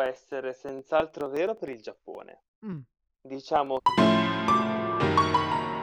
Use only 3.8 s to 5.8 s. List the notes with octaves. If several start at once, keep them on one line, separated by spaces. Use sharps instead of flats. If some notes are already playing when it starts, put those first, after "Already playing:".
B5
A2 F3 A3 C#4 E4 C6
D6
F#1 F#2 D#3 G3 A#3
C#6
B5
A#5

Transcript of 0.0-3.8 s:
essere senz'altro vero per il Giappone. Mm. Diciamo